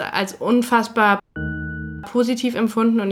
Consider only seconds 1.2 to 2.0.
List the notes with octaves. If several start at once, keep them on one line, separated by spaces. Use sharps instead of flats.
D#2 D#3 A3 F#6